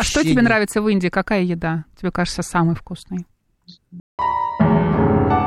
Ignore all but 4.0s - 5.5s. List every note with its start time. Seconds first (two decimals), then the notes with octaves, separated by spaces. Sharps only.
4.19 A#5 B5
4.60 B1 E2
4.93 F1 G#2 C#3
5.30 F#5 A5 D6